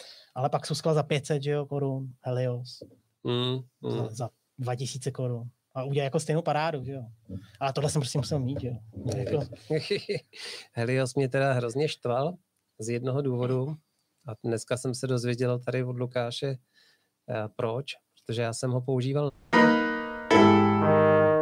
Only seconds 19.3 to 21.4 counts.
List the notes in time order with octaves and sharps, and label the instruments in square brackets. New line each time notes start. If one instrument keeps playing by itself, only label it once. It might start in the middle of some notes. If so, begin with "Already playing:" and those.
[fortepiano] A#3 D#4 B4
[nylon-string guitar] E2 G#2 G4 [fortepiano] E4 A4
[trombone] D#3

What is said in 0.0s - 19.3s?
Ale pak jsou skla za 500, že jo, korun, Helios, mm. Mm. Za, za 2000 korun a udělá jako stejnou parádu, že jo. Ale tohle jsem prostě musel mít, jo. Jako... Helios mě teda hrozně štval z jednoho důvodu a dneska jsem se dozvěděl tady od Lukáše eh, proč, protože já jsem ho používal